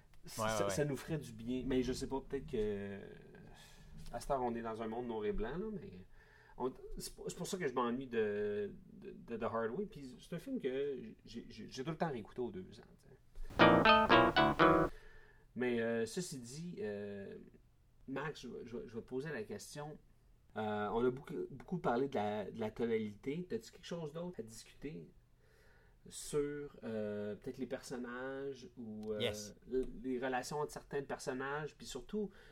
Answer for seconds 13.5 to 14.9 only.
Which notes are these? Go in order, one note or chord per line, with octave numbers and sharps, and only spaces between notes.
A#1 F2 E3 A#3 D#4 D5
A3 A4 D#5
B1 A#2 A#3 E4 C#5
D2 E4 F#5
D#3 E3 F#3